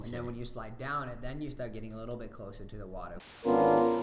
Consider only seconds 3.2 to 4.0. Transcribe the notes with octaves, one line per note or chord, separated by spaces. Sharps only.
G#1 B3 C#4 D4 F4 A#4